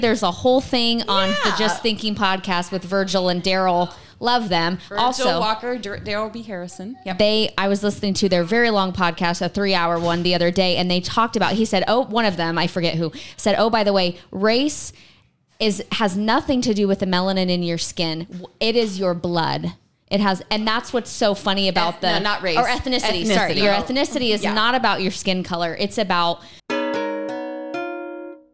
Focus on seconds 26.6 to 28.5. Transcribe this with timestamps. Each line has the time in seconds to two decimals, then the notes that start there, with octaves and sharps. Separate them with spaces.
26.70 B3 D#4 G#4 B4 C#5
26.94 G#3 A#4
27.29 B3
27.74 F4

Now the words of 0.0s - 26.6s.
There's a whole thing on the Just Thinking podcast with Virgil and Darrell. Love them. Virgil also, Walker, Dar- Darrell B. Harrison. Yep. they i was listening to their very long podcast a three hour one the other day and they talked about he said oh one of them i forget who said oh by the way race is has nothing to do with the melanin in your skin it is your blood it has and that's what's so funny about Eth- the no, not race. or ethnicity, sorry Ethnicity. your Oh. ethnicity is Yeah. not about your skin color it's about